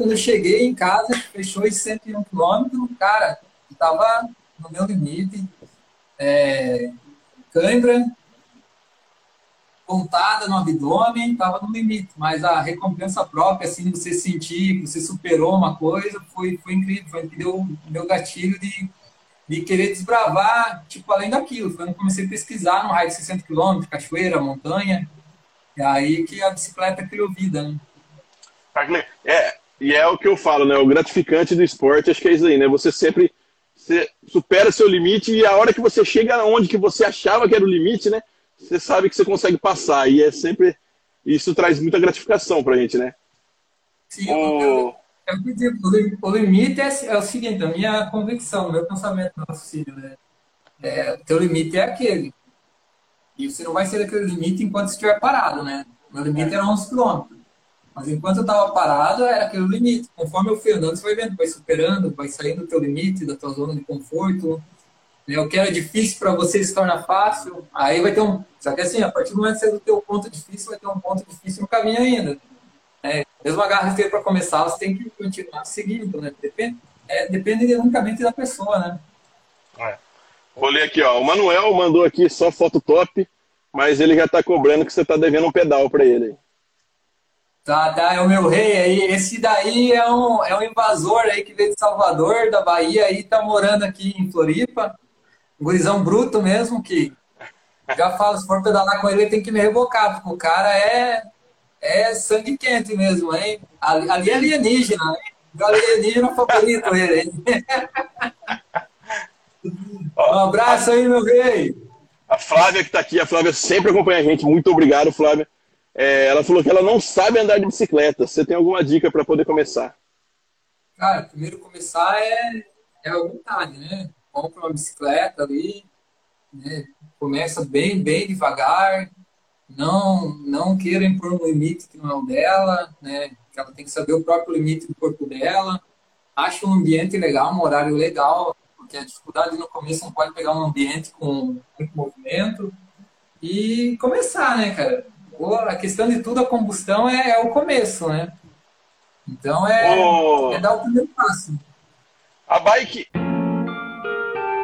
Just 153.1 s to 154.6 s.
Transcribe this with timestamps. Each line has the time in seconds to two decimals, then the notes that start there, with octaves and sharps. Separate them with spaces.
153.15 F3 A3 A#3 C#4
153.67 F5 D6
154.04 G#4 A#4
154.35 G4 G5 A5